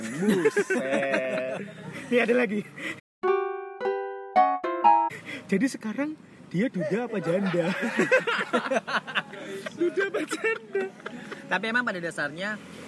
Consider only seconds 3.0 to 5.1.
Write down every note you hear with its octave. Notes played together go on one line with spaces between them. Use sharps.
F#4 G4
G4 B4
C#4 D#5 F#5
E4 F4 C5
E4 G#5 A#5